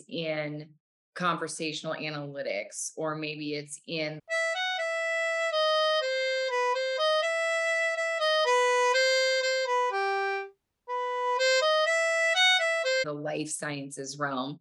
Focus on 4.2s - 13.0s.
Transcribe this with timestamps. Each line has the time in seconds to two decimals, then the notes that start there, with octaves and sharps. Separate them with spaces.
4.30 E5
4.55 F#5
4.78 E5
5.52 D#5
6.01 C5
6.50 B4
6.74 C5
6.98 D#5
7.22 E5
7.97 E5
8.20 D#5
8.46 B4
8.94 C5
9.42 C5
9.67 B4
9.92 G4
10.89 B4
11.38 C5
11.62 D#5
11.86 E5
12.35 F#5
12.59 E5
12.84 C5